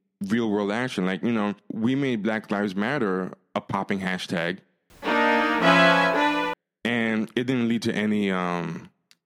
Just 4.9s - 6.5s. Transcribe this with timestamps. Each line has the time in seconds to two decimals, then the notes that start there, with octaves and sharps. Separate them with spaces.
5.05 A#3 D4 D#4
5.61 F3 C#4 B4 E5 G#5
6.15 D4 B4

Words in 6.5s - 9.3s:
and it didn't lead to any um